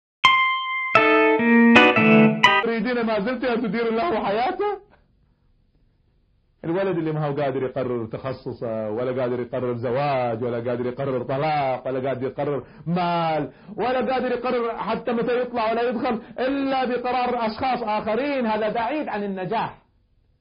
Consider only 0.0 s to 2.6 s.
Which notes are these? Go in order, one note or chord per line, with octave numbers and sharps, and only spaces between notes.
C6
D#4 A4 E5
A#3
D4 D#4 F#4 B4 D5
D3 E3 A3 A#3 E5
G4 D#5 B5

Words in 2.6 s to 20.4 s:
تريدين ما زلت أن تدير له حياته؟ الولد اللي ما هو قادر يقرر تخصصه ولا قادر يقرر زواج ولا قادر يقرر طلاق ولا قادر يقرر مال ولا قادر يقرر حتى متى يطلع ولا يدخل إلا بقرار أشخاص آخرين. هذا بعيد عن النجاح.